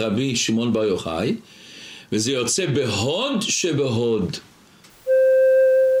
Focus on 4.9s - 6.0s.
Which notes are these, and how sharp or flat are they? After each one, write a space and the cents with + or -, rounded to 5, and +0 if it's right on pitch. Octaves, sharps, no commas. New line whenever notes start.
C5 +0